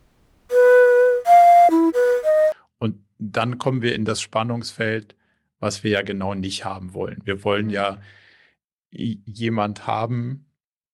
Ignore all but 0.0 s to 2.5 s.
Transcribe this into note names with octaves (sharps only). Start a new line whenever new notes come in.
B4
F5
E4
B4
D#5